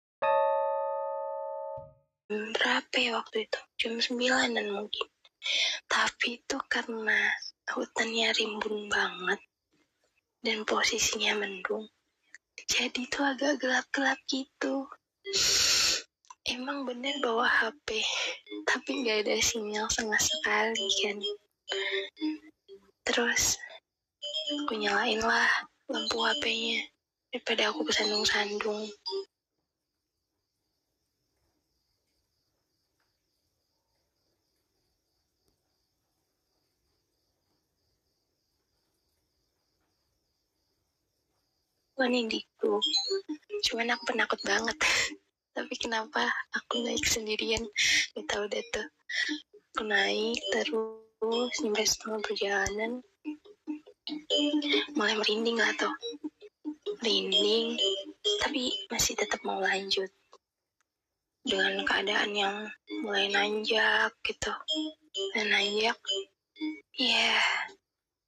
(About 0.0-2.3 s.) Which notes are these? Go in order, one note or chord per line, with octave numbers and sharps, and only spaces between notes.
C#5 D#5 A5 D#6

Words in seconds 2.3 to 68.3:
berapa ya waktu itu? Jam sembilanan mungkin. Tapi itu karena hutannya rimbun banget dan posisinya mendung. Jadi itu agak gelap-gelap gitu. Emang bener bawa HP tapi nggak ada sinyal sama sekali kan. Terus aku nyalain lah lampu HP-nya daripada aku bersandung-sandung. Wah ini diku. Cuman aku penakut banget. Tapi kenapa aku naik sendirian? kita udah tuh aku naik terus sampai setengah perjalanan mulai merinding lah tuh merinding tapi masih tetap mau lanjut. Dengan keadaan yang mulai nanjak gitu. Dan nanjak ya